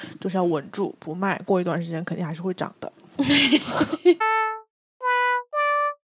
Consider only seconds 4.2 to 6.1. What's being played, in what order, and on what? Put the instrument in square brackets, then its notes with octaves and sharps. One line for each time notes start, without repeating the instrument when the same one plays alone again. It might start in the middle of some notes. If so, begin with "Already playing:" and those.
Already playing: [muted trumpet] A4
B4
D5